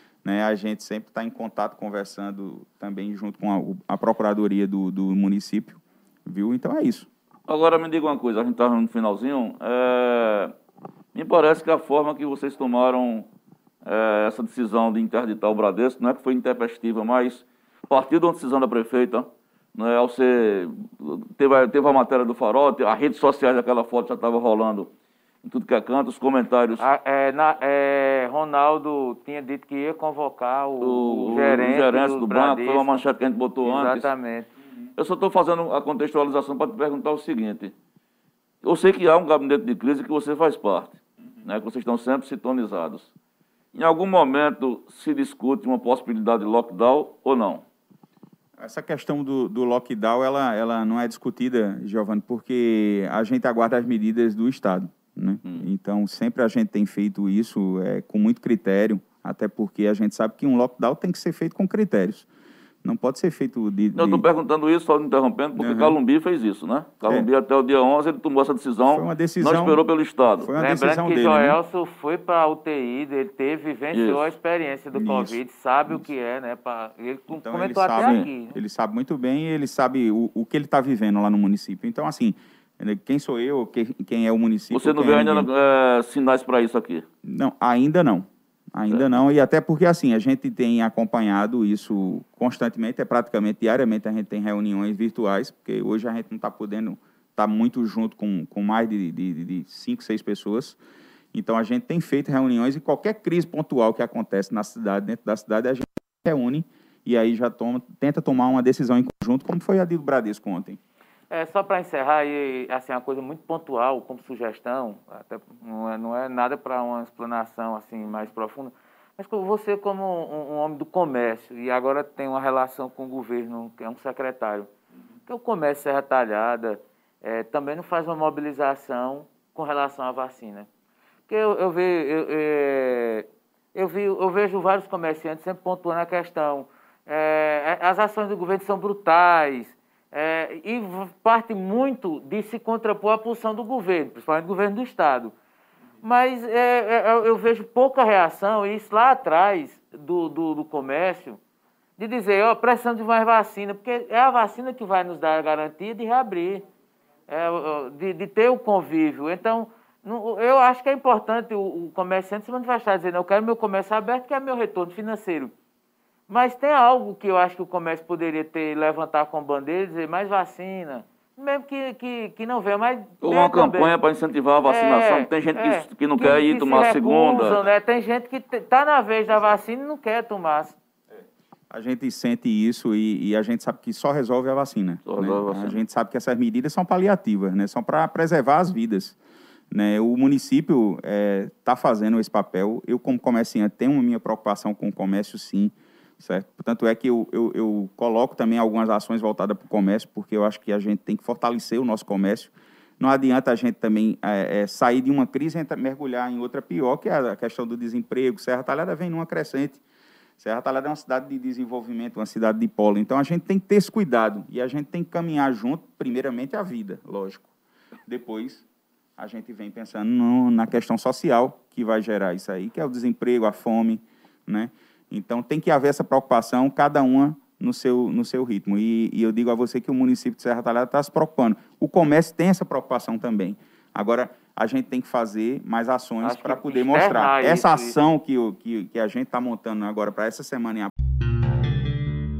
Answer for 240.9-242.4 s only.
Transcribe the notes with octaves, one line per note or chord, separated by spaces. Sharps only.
C2
A#2
C2
D3
D3
D2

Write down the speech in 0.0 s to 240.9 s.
Né? A gente sempre está em contato, conversando também junto com a, a Procuradoria do, do, município, viu? Então, é isso. Agora, me diga uma coisa, a gente está no finalzinho. É... Me parece que a forma que vocês tomaram é, essa decisão de interditar o Bradesco, não é que foi intempestiva, mas partir de uma decisão da prefeita, né, ao ser, teve, teve a matéria do farol, a rede social daquela foto já estava rolando em tudo que é canto, os comentários. Ah, é, na, é, Ronaldo tinha dito que ia convocar o, o, o gerente, o gerente do, do banco, foi uma manchete que a gente botou Exatamente. antes. Exatamente. Eu só estou fazendo a contextualização para te perguntar o seguinte. Eu sei que há um gabinete de crise que você faz parte, né, que vocês estão sempre sintonizados. Em algum momento se discute uma possibilidade de lockdown ou não? Essa questão do, do lockdown, ela, ela não é discutida, Giovanni, porque a gente aguarda as medidas do Estado. Né? Hum. Então, sempre a gente tem feito isso é, com muito critério, até porque a gente sabe que um lockdown tem que ser feito com critérios. Não pode ser feito de. Não, estou perguntando isso, só interrompendo, porque uhum. Calumbi fez isso, né? Calumbi, é. até o dia 11, ele tomou essa decisão. Foi uma decisão. Não esperou pelo Estado. Foi uma Lembrando decisão que dele, né? Joelson né? foi para a UTI, ele teve, vivenciou isso. a experiência do isso. Covid, sabe isso. o que é, né? Pra, ele então, comentou ele até sabe, aqui. Né? Ele sabe muito bem e ele sabe o, o que ele está vivendo lá no município. Então, assim, quem sou eu, quem, quem é o município. Você não vê é ainda é, sinais para isso aqui? Não, ainda não. Ainda não, e até porque assim, a gente tem acompanhado isso constantemente, é praticamente diariamente a gente tem reuniões virtuais, porque hoje a gente não está podendo estar tá muito junto com, com mais de, de, de cinco, seis pessoas. Então a gente tem feito reuniões e qualquer crise pontual que acontece na cidade, dentro da cidade, a gente reúne e aí já toma, tenta tomar uma decisão em conjunto, como foi a do Bradesco ontem. É, só para encerrar, e, assim, uma coisa muito pontual, como sugestão, até não é, não é nada para uma explanação assim mais profunda, mas você como um, um, homem do comércio e agora tem uma relação com o governo, que é um secretário, que é o comércio Serra Talhada, é, também não faz uma mobilização com relação à vacina. Porque eu, eu, ve, eu, é, eu, vi, eu vejo vários comerciantes sempre pontuando a questão, é, as ações do governo são brutais, é, e parte muito de se contrapor à posição do governo, principalmente do governo do Estado. Mas é, é, eu vejo pouca reação, e isso lá atrás do, do, do comércio, de dizer, ó, oh, de mais vacina, porque é a vacina que vai nos dar a garantia de reabrir, é, de, de ter o convívio. Então, eu acho que é importante o, o comerciante se manifestar, dizendo, eu quero meu comércio aberto, que é meu retorno financeiro. Mas tem algo que eu acho que o comércio poderia ter, levantar com bandeira, dizer mais vacina, mesmo que, que, que não venha, mas... Ou uma campanha para incentivar a vacinação, é, tem gente é, que, que não que, quer ir tomar a segunda. Né? Tem gente que está na vez da vacina e não quer tomar. A gente sente isso e, e, a gente sabe que só resolve a vacina. Só né? resolve a, vacina. a gente sabe que essas medidas são paliativas, né? são para preservar as vidas. Né? O município está é, tá fazendo esse papel. Eu, como comerciante, tenho a minha preocupação com o comércio, sim certo? Portanto, é que eu, eu, eu coloco também algumas ações voltadas para o comércio, porque eu acho que a gente tem que fortalecer o nosso comércio. Não adianta a gente também é, é, sair de uma crise e mergulhar em outra pior, que é a questão do desemprego. Serra Talhada vem numa crescente. Serra Talhada é uma cidade de desenvolvimento, uma cidade de polo. Então, a gente tem que ter esse cuidado e a gente tem que caminhar junto, primeiramente, a vida, lógico. Depois, a gente vem pensando no, na questão social que vai gerar isso aí, que é o desemprego, a fome, né? Então tem que haver essa preocupação, cada uma no seu, no seu ritmo. E, e eu digo a você que o município de Serra Talhada está se preocupando. O comércio tem essa preocupação também. Agora, a gente tem que fazer mais ações para poder mostrar. Essa ação que, que, que a gente está montando agora para essa semana e a